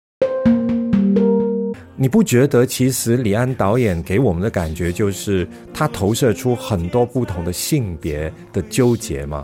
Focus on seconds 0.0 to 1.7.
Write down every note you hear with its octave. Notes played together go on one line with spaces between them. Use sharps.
C5
A#3
A#3
G3
A#4
G3